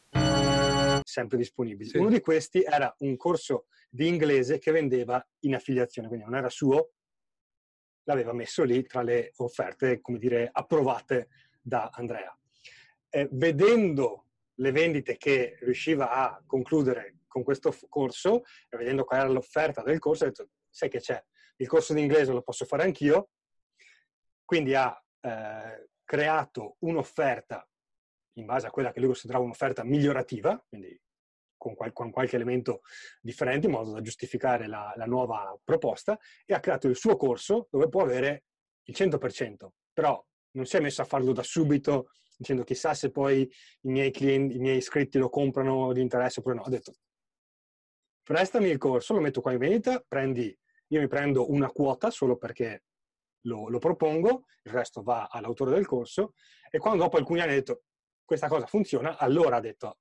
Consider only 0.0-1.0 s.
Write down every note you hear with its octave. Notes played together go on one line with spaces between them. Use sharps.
B1 C#3 C#4 F#6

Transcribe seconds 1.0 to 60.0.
sempre disponibili. Sì. Uno di questi era un corso di inglese che vendeva in affiliazione, quindi non era suo, l'aveva messo lì tra le offerte, come dire, approvate da Andrea. Eh, vedendo le vendite che riusciva a concludere con questo corso e vedendo qual era l'offerta del corso, ha detto, sai che c'è, il corso di inglese lo posso fare anch'io, quindi ha eh, creato un'offerta in base a quella che lui considerava un'offerta migliorativa, quindi con, qual- con, qualche elemento differente in modo da giustificare la, la, nuova proposta e ha creato il suo corso dove può avere il 100%, però non si è messo a farlo da subito dicendo chissà se poi i miei clienti, i miei iscritti lo comprano di interesse oppure no, ha detto prestami il corso, lo metto qua in vendita, prendi, io mi prendo una quota solo perché lo, lo propongo, il resto va all'autore del corso e quando dopo alcuni anni ha detto questa cosa funziona, allora ha detto